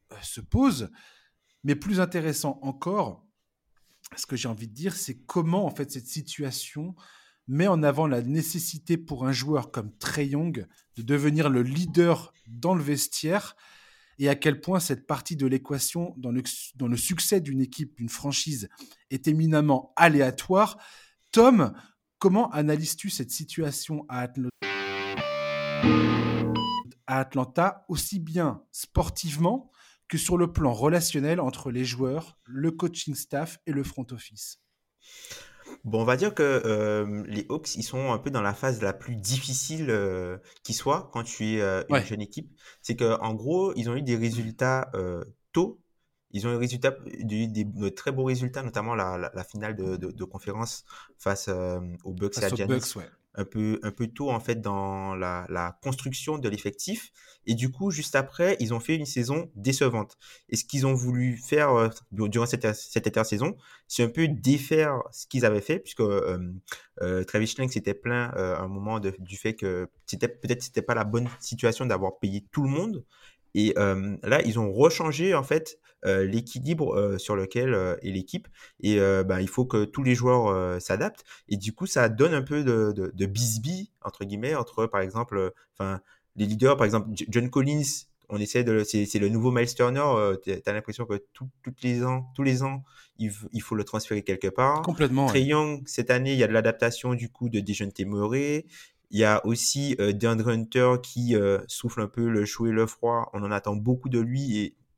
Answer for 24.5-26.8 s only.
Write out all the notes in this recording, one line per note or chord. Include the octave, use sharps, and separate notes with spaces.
D4 G4
D2 D5
D#1 D#2 F3 B3
B5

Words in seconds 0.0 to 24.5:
se pose. Mais plus intéressant encore, ce que j'ai envie de dire, c'est comment en fait cette situation met en avant la nécessité pour un joueur comme Trey Young de devenir le leader dans le vestiaire et à quel point cette partie de l'équation dans le, dans le succès d'une équipe, d'une franchise, est éminemment aléatoire. Tom, comment analyses-tu cette situation à